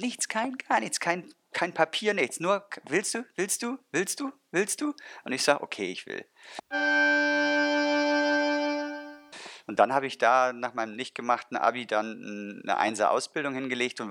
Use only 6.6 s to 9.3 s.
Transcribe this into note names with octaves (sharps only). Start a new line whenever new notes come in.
D4 G5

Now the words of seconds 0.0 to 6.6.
Nichts, kein, gar nichts, kein, kein Papier, nichts. Nur, willst du, willst du, willst du, willst du? Und ich sage, okay, ich will.